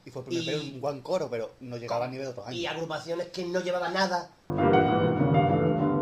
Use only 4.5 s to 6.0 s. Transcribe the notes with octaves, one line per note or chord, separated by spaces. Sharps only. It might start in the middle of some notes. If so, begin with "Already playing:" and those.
Already playing: G1
G2 E3 G3 A#3 F5
A#1 F#5
G#2 E3
E1
D#2 C#3
G2 F5
E3 A3
G2
D3 G3 B3